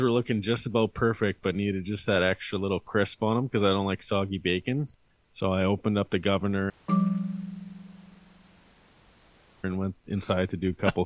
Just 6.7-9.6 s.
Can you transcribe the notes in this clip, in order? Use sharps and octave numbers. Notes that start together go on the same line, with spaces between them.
F3 G3 D6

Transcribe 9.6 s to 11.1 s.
and went inside to do a couple